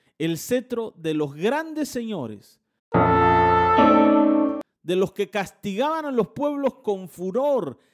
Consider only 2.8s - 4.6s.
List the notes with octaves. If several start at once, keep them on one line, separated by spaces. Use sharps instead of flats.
A#1 F2 C#4 A4
A3 C4 C#4 D#4 D5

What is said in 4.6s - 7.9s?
de los que castigaban a los pueblos con furor